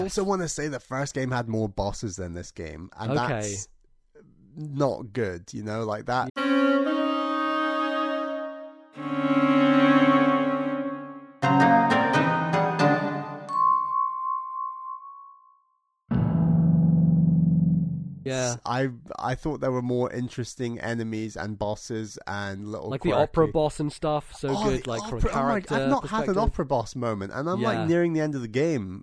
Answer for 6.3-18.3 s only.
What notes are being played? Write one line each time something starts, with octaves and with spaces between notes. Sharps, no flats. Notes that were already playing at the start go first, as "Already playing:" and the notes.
C4 C#4
C#4 D#4
D3 C4 C#4
C#3 F#3 C5 A#5
A#3 D#4
C4 A#4 D5
E3 D#4 B4 D#5
G3 G#4 F#5
D3 G#3 D4 A5
C6 C#6
F#1 F2 E3 A3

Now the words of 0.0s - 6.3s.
also want to say the first game had more bosses than this game, and Okay. that's not good. You know, like that.